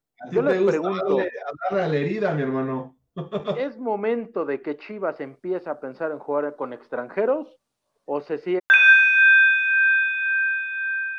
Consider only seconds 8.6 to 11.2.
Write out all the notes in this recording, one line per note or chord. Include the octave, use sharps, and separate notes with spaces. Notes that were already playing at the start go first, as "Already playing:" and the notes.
G6 D#7